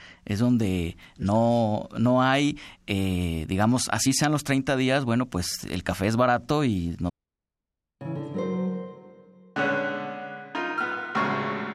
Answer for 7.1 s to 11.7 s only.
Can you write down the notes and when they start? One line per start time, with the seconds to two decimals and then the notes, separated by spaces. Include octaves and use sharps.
8.01 C#3 E3
8.15 D3
8.34 F#3 A#4 C5
9.56 D3 G#3 B3 C#4
10.55 D#4 F4
10.78 B3 F6
11.15 A1 D2 C#3 G#3 C#6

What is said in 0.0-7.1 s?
es donde no, no hay, eh, digamos, así sean los 30 días, bueno, pues el café es barato y no,